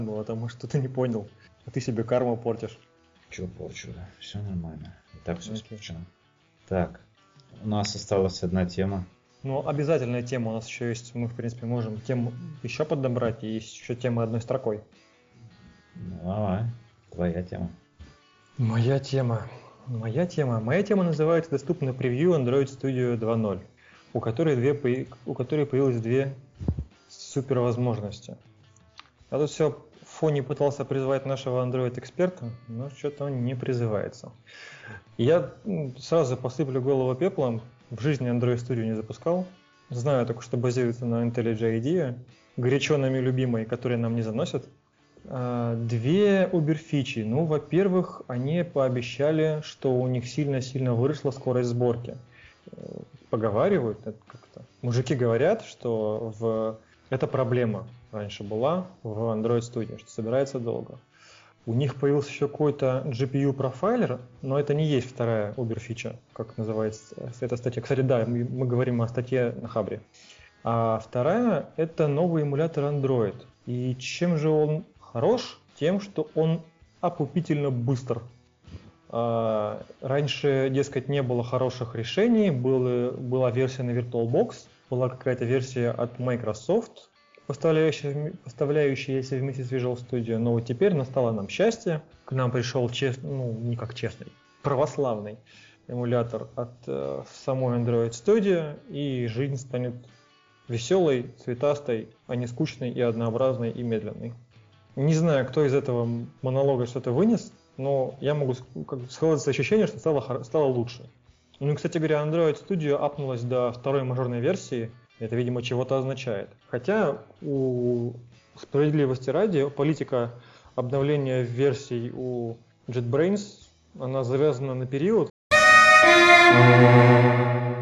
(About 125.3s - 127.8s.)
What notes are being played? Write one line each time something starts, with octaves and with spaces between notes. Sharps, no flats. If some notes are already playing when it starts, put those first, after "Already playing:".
D#5 F#5
F4
B2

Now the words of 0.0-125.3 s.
был, потому что ты не понял, а ты себе карму портишь. Чего порчу? Все нормально. И так все испорчено. Так, у нас осталась одна тема. Ну, обязательная тема у нас еще есть. Мы, в принципе, можем тему еще подобрать, и есть еще тема одной строкой. Ну, давай, твоя тема. Моя тема. Моя тема. Моя тема называется «Доступно превью Android Studio 2.0», у которой, две, у которой появилось две супервозможности. Я тут все фоне пытался призвать нашего Android-эксперта, но что-то он не призывается. Я сразу посыплю голову пеплом. В жизни Android Studio не запускал. Знаю только, что базируется на IntelliJ IDEA, горячо нами любимой, которые нам не заносят. А, две Uber-фичи. Ну, во-первых, они пообещали, что у них сильно-сильно выросла скорость сборки. Поговаривают, это как-то. Мужики говорят, что в... это проблема раньше была в Android Studio, что собирается долго. У них появился еще какой-то GPU профайлер, но это не есть вторая Uber фича, как называется эта статья. Кстати, да, мы, говорим о статье на Хабре. А вторая– это новый эмулятор Android. И чем же он хорош? Тем, что он опупительно быстр. А, раньше, дескать, не было хороших решений, было, была версия на VirtualBox, была какая-то версия от Microsoft, поставляющая, поставляющаяся вместе с Visual Studio. Но вот теперь настало нам счастье. К нам пришел честный, ну, не как честный, православный эмулятор от э, самой Android Studio, и жизнь станет веселой, цветастой, а не скучной и однообразной и медленной. Не знаю, кто из этого монолога что-то вынес, но я могу складываться ощущение, что стало, стало лучше. Ну и, кстати говоря, Android Studio апнулась до второй мажорной версии– это, видимо, чего-то означает. Хотя у справедливости ради политика обновление версий у JetBrains, она завязана на период